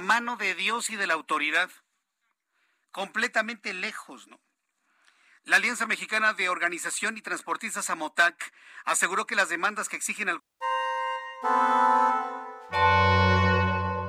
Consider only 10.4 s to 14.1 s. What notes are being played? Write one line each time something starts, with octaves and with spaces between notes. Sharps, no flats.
C5 A#5
B3 C4 A4 B4
F#2 F#4 B4 D5 A5 C6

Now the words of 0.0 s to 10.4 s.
mano de Dios y de la autoridad, completamente lejos, ¿no? La Alianza Mexicana de Organización y Transportistas AMOTAC aseguró que las demandas que exigen al